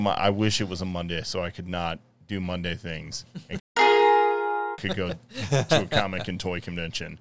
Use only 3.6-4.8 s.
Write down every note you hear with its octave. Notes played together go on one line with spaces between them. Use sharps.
F4 G#4 A#4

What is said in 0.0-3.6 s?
Mo- I wish it was a Monday so I could not do Monday things and